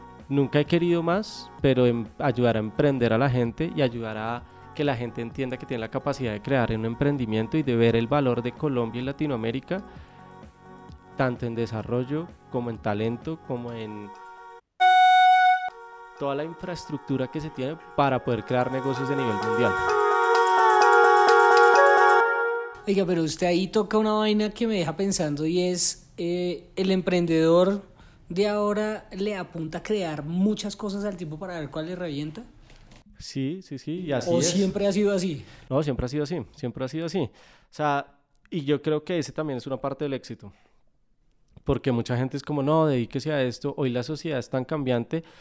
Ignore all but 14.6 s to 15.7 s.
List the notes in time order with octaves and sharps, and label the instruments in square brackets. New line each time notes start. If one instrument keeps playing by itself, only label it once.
[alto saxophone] F#5